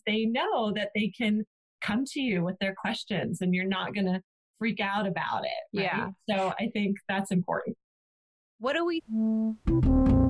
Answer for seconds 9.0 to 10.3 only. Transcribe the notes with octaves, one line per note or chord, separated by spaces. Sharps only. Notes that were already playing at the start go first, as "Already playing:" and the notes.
A3
C3 E4
D#1 A#1 C4
A#1 F2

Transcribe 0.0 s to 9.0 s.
they know that they can come to you with their questions and you're not going to freak out about it. Right? Yeah. So I think that's important. What do we